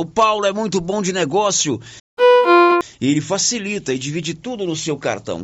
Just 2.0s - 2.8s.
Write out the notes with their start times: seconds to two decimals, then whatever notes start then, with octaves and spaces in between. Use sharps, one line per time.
2.19 B4
2.46 F4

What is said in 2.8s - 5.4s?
e ele facilita e divide tudo no seu cartão.